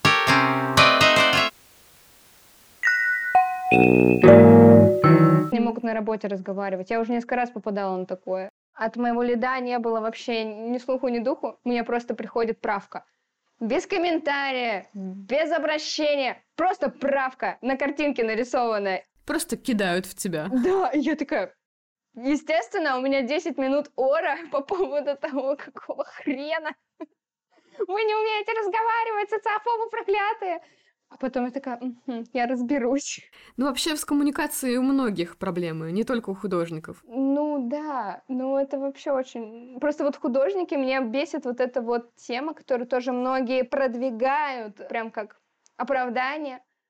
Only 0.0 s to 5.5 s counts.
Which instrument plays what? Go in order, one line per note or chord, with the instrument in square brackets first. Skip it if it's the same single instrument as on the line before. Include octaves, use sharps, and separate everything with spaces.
[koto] G4 A4 A#4 C#5
C3 C4 C#4
A3 C4 B4 D5 D#5
D#4 C5 D#5 E5 F#5
C5 D5 F#5
F4 C#5 E5
[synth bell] F#6 A#6 B6
F#5
[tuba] B1 [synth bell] D#7 E7
[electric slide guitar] G#2 E3 F#3 [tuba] A#3 [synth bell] F#4 D5
[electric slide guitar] D#3 F#3 [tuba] E3 [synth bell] E6